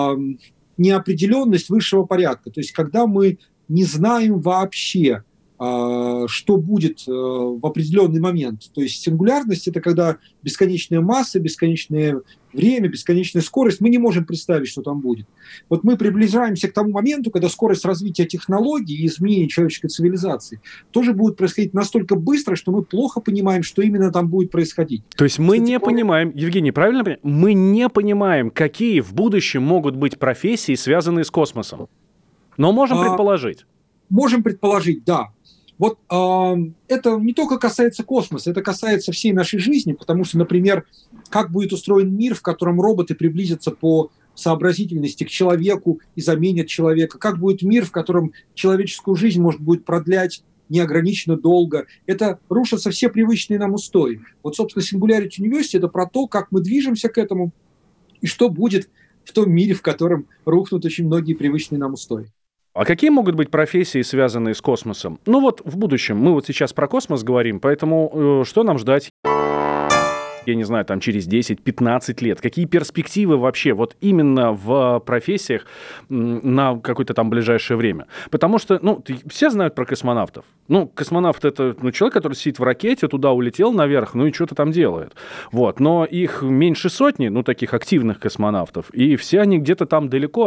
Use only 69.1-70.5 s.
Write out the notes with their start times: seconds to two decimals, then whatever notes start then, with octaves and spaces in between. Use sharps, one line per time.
69.25 D2 A4 B5 C#6
69.90 D5 F5 G#5